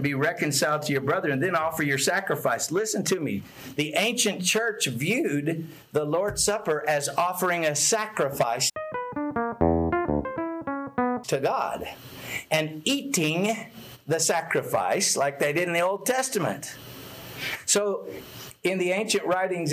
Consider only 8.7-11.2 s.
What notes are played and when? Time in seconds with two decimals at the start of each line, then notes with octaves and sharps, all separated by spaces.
8.76 D#5
8.94 B4
9.16 D4
9.36 A#3
9.61 E2
9.92 F4
10.08 D2
10.25 C5
10.38 E4
10.67 C#4
10.98 B3